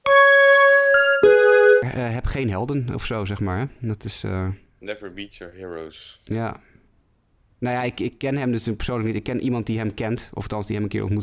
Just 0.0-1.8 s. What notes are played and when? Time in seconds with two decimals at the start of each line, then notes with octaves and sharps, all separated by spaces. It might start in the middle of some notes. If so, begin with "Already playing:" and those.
0.06 C#5 C#6
0.94 F6
1.23 G#4 B4